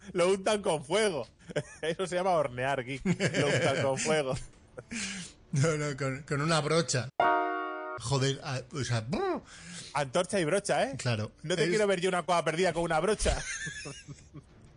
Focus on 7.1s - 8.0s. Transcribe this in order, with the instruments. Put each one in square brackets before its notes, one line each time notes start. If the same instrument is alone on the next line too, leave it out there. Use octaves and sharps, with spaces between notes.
[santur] D#4 F#4 A#4 [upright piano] F5